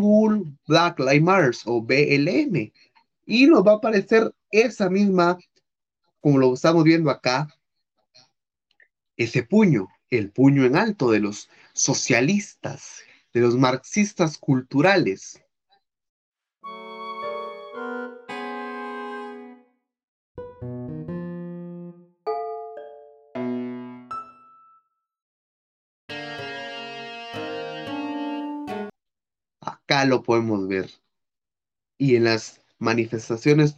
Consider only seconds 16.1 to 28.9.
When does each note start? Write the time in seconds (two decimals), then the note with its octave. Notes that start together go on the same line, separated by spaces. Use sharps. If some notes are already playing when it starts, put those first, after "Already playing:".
16.64 F#3 A3 C#6
17.22 G#4 A#4 D5
17.74 B3 A#4 B4 C6
18.29 B3 C#4 G#4 C5
20.38 B4
20.62 B2
20.88 D#3
21.08 F3
22.27 A4 F5 G#5
22.77 D5
23.35 B2 E5
24.11 E6
26.10 D3 A#3
26.38 C#3
27.34 D#3 C4
27.87 C#4 D4
28.68 G#3 A3 F#4